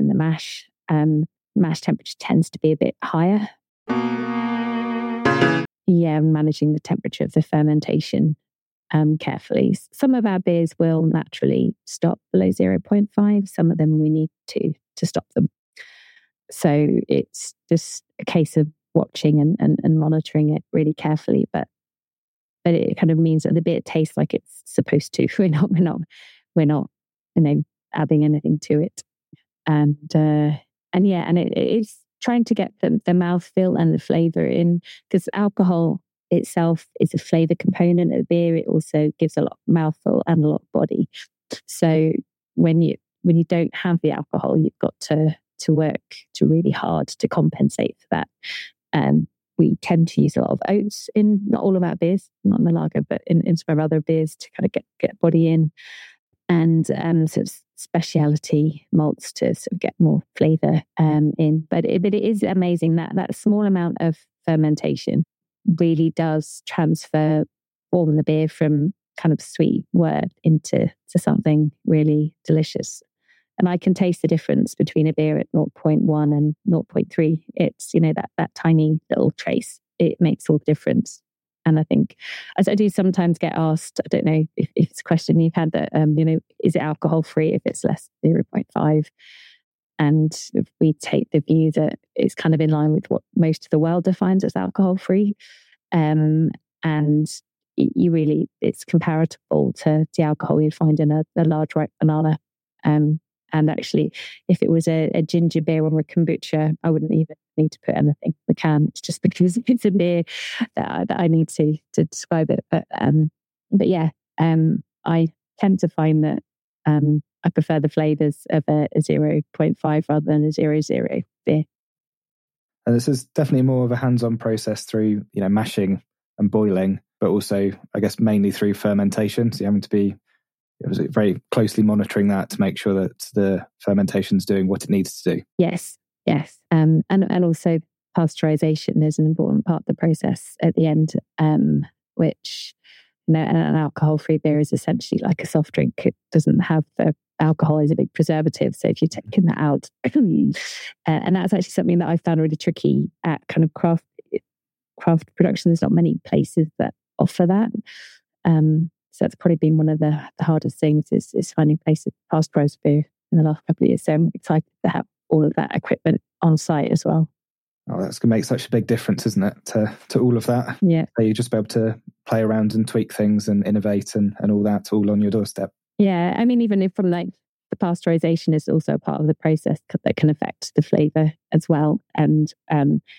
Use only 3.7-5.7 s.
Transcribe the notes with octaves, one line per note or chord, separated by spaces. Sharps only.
B2 A#3
A#3
A#2 C#3
C#3 E3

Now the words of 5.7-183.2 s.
Yeah, managing the temperature of the fermentation um, carefully. Some of our beers will naturally stop below 0.5. Some of them we need to to stop them. So it's just a case of watching and, and, and monitoring it really carefully. But but it kind of means that the beer tastes like it's supposed to. We're not we're not we're not you know adding anything to it. And uh, and yeah, and it, it's trying to get the, the mouthfeel and the flavor in because alcohol itself is a flavor component of beer. It also gives a lot of mouthfeel and a lot of body. So when you when you don't have the alcohol, you've got to to work to really hard to compensate for that. And we tend to use a lot of oats in not all of our beers, not in the lager, but in, in some of our other beers to kind of get get body in, and um, sort of specialty malts to sort of get more flavor um, in. But it, but it is amazing that that small amount of fermentation really does transfer all the beer from kind of sweet wort into to something really delicious. And I can taste the difference between a beer at 0.1 and 0.3. It's, you know, that that tiny little trace. It makes all the difference. And I think, as I do sometimes get asked, I don't know if, if it's a question you've had that, um, you know, is it alcohol free if it's less 0.5? And we take the view that it's kind of in line with what most of the world defines as alcohol free. Um, and you really, it's comparable to the alcohol you'd find in a, a large ripe banana. Um, and actually, if it was a, a, ginger beer or a kombucha, I wouldn't even need to put anything in the can. It's just because it's a beer that I, that I need to to describe it. But um, but yeah, um, I tend to find that um, I prefer the flavors of a, a 0.5 rather than a 00 beer. And this is definitely more of a hands-on process through, you know, mashing and boiling, but also, I guess, mainly through fermentation. So you're having to be it was very closely monitoring that to make sure that the fermentation's doing what it needs to do. Yes, yes, um, and and also pasteurization is an important part of the process at the end, um, which know, an alcohol-free beer is essentially like a soft drink. It doesn't have the alcohol is a big preservative. So if you're taking that out, uh, and that's actually something that I found really tricky at kind of craft craft production. There's not many places that offer that. Um, so that's probably been one of the, the hardest things is, is finding places past roast beer in the last couple of years. So I'm excited to have all of that equipment on site as well. Oh, that's going to make such a big difference, isn't it, to, to all of that? Yeah. So you just be able to play around and tweak things and innovate and, and all that all on your doorstep. Yeah. I mean, even if from like the pasteurization is also part of the process that can affect the flavor as well. And um,